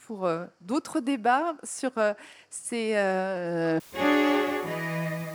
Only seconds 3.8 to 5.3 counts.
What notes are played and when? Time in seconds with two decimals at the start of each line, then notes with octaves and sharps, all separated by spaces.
3.94 D4 F#4 G#4 C#5
4.64 E3 D#5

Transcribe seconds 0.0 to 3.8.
pour euh, d'autres débats sur euh, ces euh,